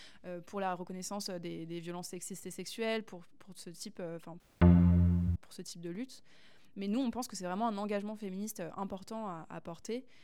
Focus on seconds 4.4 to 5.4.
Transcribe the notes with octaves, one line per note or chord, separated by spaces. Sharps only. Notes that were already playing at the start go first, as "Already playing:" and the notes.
F2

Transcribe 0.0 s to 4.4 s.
euh, pour la reconnaissance des, violences sexistes et sexuelles, pour, pour, ce type, euh, enfin,